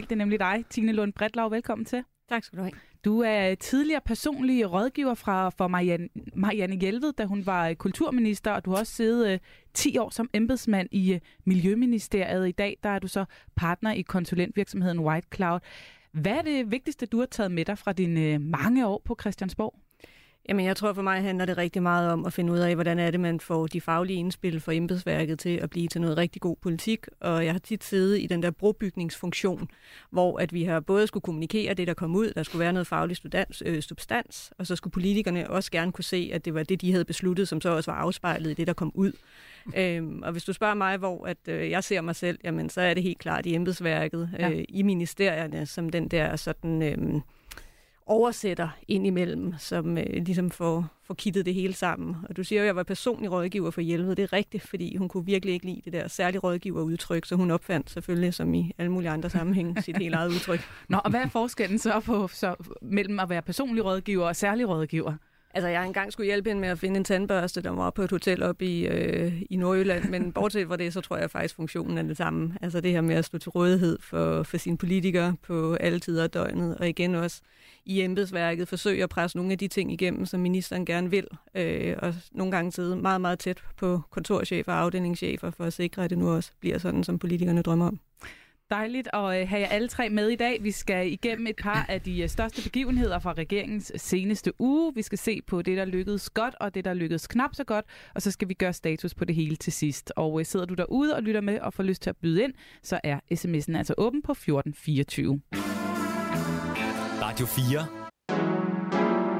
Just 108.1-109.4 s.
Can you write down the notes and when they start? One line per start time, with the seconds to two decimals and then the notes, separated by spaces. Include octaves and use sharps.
108.29 E3 F#3 G#3 C#4
108.91 F3 G3 A#3 C#4 E4 G#4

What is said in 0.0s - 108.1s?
Det er nemlig dig, Tine Lund Bredlau. Velkommen til. Tak skal du have. Du er tidligere personlig rådgiver fra, for Marianne, Marianne Hjelved, da hun var øh, kulturminister, og du har også siddet øh, 10 år som embedsmand i øh, Miljøministeriet. I dag der er du så partner i konsulentvirksomheden White Cloud. Hvad er det vigtigste, du har taget med dig fra dine øh, mange år på Christiansborg? Jamen, jeg tror for mig handler det rigtig meget om at finde ud af, hvordan er det, man får de faglige indspil for embedsværket til at blive til noget rigtig god politik. Og jeg har tit siddet i den der brobygningsfunktion, hvor at vi har både skulle kommunikere det, der kom ud, der skulle være noget faglig studans, øh, substans, og så skulle politikerne også gerne kunne se, at det var det, de havde besluttet, som så også var afspejlet i det, der kom ud. øhm, og hvis du spørger mig, hvor at, øh, jeg ser mig selv, jamen, så er det helt klart i embedsværket, ja. øh, i ministerierne, som den der sådan... Øh, oversætter ind imellem, som øh, ligesom får, får kittet det hele sammen. Og du siger jo, at jeg var personlig rådgiver for Hjelved. Det er rigtigt, fordi hun kunne virkelig ikke lide det der særlige rådgiverudtryk, så hun opfandt selvfølgelig, som i alle mulige andre sammenhænge, sit helt eget udtryk. Nå, og hvad er forskellen så på så, mellem at være personlig rådgiver og særlig rådgiver? Altså, jeg har engang skulle hjælpe hende med at finde en tandbørste, der var på et hotel op i, øh, i Nordjylland, men bortset fra det, så tror jeg faktisk, funktionen er det samme. Altså det her med at stå til rådighed for, for sine politikere på alle tider af døgnet, og igen også i embedsværket forsøge at presse nogle af de ting igennem, som ministeren gerne vil, øh, og nogle gange sidde meget, meget tæt på kontorchefer og afdelingschefer for at sikre, at det nu også bliver sådan, som politikerne drømmer om. Dejligt at øh, have jer alle tre med i dag. Vi skal igennem et par af de øh, største begivenheder fra regeringens øh, seneste uge. Vi skal se på det, der lykkedes godt, og det, der lykkedes knap så godt, og så skal vi gøre status på det hele til sidst. Og sidder du derude og lytter med og får lyst til at byde ind, så er sms'en altså åben på 1424. Radio 4